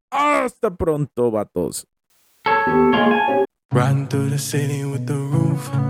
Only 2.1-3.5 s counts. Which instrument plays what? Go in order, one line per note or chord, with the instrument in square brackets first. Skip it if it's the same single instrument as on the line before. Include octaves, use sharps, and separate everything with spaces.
[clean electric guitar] A4 C#5
[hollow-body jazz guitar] D#2 B3 G4
[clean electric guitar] G#3 F4 C#5 [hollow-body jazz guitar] A#3 G#4
[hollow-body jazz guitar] F5 A5 [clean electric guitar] G#5
[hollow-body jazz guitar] C#4 G4 C#5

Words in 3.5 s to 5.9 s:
Riding through the city with the roof